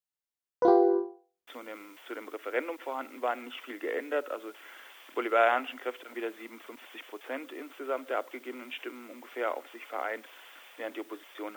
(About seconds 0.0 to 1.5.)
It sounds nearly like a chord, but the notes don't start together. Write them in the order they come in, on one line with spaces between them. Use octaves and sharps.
B4 F4 G4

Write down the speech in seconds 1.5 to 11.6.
zu dem, zu dem Referendum vorhanden war, nicht viel geändert. Also die bolivarianischen Kräfte haben wieder 57 Prozent insgesamt der abgegebenen Stimmen ungefähr auf sich vereint, während die Opposition